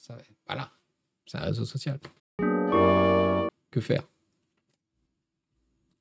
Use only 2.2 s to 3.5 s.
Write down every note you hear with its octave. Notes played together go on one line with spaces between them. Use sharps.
F#3 A#3 B3 D4 G#4
F#2 E4 G4 A#4 D5 C#6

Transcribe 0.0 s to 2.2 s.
voilà, c'est un réseau social.